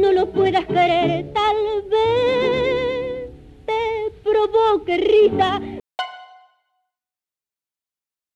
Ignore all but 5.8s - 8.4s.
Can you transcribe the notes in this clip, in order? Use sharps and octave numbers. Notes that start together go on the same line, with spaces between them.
F#5 C6 F#6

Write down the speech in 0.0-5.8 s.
no lo puedas querer, tal vez te provoque risa